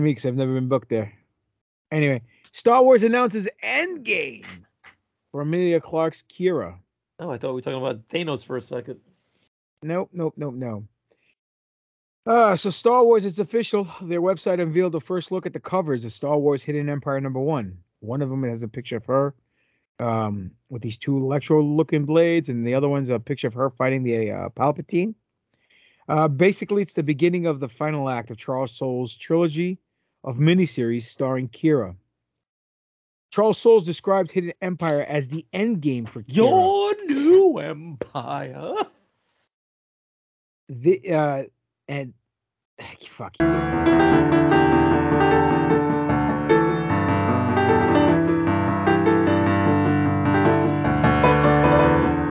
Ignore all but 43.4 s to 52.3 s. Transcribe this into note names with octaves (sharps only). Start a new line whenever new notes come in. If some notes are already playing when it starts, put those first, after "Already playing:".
Already playing: D2 E3 E4
E3
E2
E4
E2
G4
D3 E4
D3 E4
E2 G4
E2
D3
D3
G4
E2 A4
E2
D3 A4
D3
D2
D2
E3 A4
E3
G2
G2
B2
B2
G4
E2 A4
G4
E2
D4
E3 E4
E3
G2
G2
E3 G4
E3 A4
G2 D4
G2
D3
D3
G2
G2
G4
D3 E4
D3
D2
D2
D3 B4
D3 D5
E2 B4
D5
E2 B4
D3